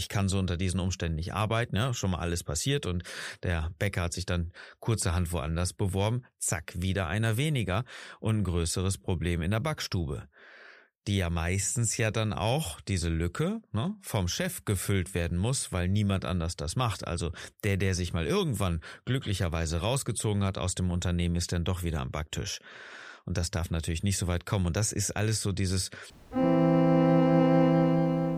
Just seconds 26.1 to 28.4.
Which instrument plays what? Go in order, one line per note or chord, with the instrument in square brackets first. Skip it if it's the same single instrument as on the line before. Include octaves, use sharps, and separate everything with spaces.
[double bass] E3 C4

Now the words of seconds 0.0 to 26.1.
ich kann so unter diesen Umständen nicht arbeiten, ja, schon mal alles passiert und der Bäcker hat sich dann kurzerhand woanders beworben. Zack, wieder einer weniger und ein größeres Problem in der Backstube die ja meistens ja dann auch diese Lücke ne, vom Chef gefüllt werden muss, weil niemand anders das macht. Also der, der sich mal irgendwann glücklicherweise rausgezogen hat aus dem Unternehmen, ist dann doch wieder am Backtisch. Und das darf natürlich nicht so weit kommen. Und das ist alles so dieses